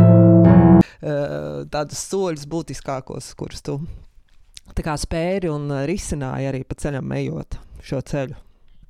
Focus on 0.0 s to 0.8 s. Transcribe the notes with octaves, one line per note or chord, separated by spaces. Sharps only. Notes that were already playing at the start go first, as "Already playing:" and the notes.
Already playing: A2 F3 E5
E2 B2 F#3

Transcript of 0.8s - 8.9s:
eh, tādus soļus būtiskākos, kurus tu spēri un risināji arī pa ceļam ejot šo ceļu.